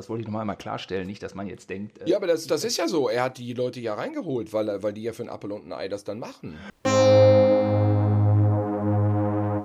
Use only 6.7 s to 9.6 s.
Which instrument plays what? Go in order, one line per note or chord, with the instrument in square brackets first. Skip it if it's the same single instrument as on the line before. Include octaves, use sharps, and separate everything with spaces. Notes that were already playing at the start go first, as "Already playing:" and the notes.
[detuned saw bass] G#2 [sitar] C4